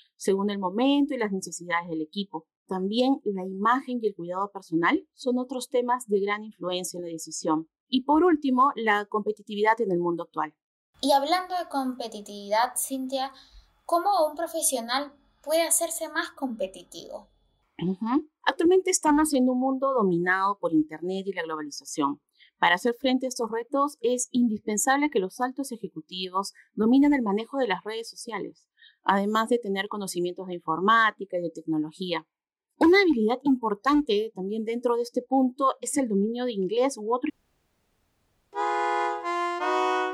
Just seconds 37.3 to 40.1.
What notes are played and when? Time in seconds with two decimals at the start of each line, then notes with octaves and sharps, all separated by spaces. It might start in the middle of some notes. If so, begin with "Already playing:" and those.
38.55 F4 G#4 B4
39.23 F4
39.60 D#4 F#4 B4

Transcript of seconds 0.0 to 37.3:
según el momento y las necesidades del equipo. También la imagen y el cuidado personal son otros temas de gran influencia en la decisión. Y por último, la competitividad en el mundo actual. Y hablando de competitividad, Cintia, ¿cómo un profesional puede hacerse más competitivo? Actualmente estamos en un mundo dominado por Internet y la globalización. Para hacer frente a estos retos es indispensable que los altos ejecutivos dominen el manejo de las redes sociales, además de tener conocimientos de informática y de tecnología. Una habilidad importante también dentro de este punto es el dominio de inglés u otro